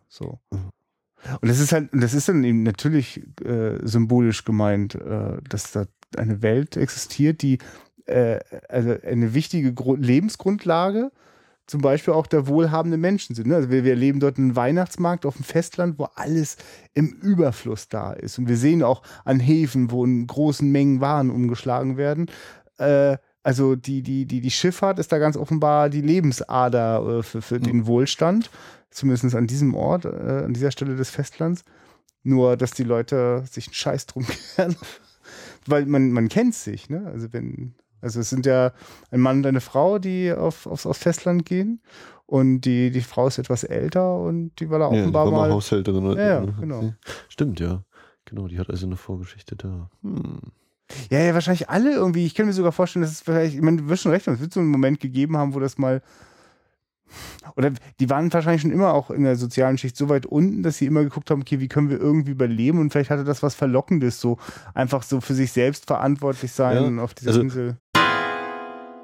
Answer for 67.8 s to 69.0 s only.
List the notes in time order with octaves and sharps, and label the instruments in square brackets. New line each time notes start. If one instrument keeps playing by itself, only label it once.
[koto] B3 C4 E4 F4 G#4 D5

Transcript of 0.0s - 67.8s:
So. Mhm. Und das ist halt, das ist dann eben natürlich äh, symbolisch gemeint, äh, dass da eine Welt existiert, die äh, also eine wichtige Grund Lebensgrundlage zum Beispiel auch der wohlhabende Menschen sind. Ne? Also wir, wir erleben dort einen Weihnachtsmarkt auf dem Festland, wo alles im Überfluss da ist. Und wir sehen auch an Häfen, wo in großen Mengen Waren umgeschlagen werden. Äh, also die, die, die, die Schifffahrt ist da ganz offenbar die Lebensader äh, für, für mhm. den Wohlstand. Zumindest an diesem Ort, äh, an dieser Stelle des Festlands. Nur, dass die Leute sich einen Scheiß drum kehren. Weil man, man kennt sich, ne? Also wenn, also es sind ja ein Mann und eine Frau, die auf, aufs, aufs Festland gehen. Und die, die Frau ist etwas älter und die war da ja, offenbar die war mal, Haushälterin. Oder ja, ja, genau. Stimmt, ja. Genau, die hat also eine Vorgeschichte da. Hm. Ja, ja, wahrscheinlich alle irgendwie. Ich kann mir sogar vorstellen, dass es vielleicht, ich meine, du wirst schon recht es wird so einen Moment gegeben haben, wo das mal oder die waren wahrscheinlich schon immer auch in der sozialen Schicht so weit unten, dass sie immer geguckt haben, okay, wie können wir irgendwie überleben und vielleicht hatte das was Verlockendes, so einfach so für sich selbst verantwortlich sein ja, auf dieser also Insel.